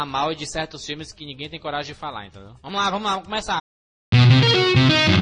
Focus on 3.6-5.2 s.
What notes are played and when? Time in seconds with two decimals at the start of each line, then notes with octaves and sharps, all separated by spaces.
4.13 B2
4.30 C3
4.43 A#4
4.55 F#4
4.75 C3
4.89 D#4
5.07 F#2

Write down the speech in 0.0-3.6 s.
mal de certos filmes que ninguém tem coragem de falar, entendeu? Vamos lá, vamos lá, vamos começar.